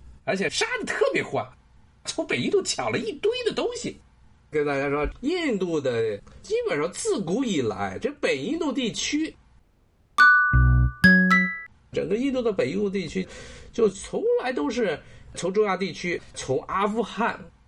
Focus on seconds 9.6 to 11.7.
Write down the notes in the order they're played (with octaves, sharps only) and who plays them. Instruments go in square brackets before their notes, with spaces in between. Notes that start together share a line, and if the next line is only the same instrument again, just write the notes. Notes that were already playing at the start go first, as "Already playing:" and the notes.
[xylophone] D6 F#6
[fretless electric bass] B1
[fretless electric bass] F#3 [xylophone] G#6
[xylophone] E6 B6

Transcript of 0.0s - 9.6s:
而且杀的特别欢，从北印度抢了一堆的东西。跟大家说，印度的基本上自古以来，这北印度地区，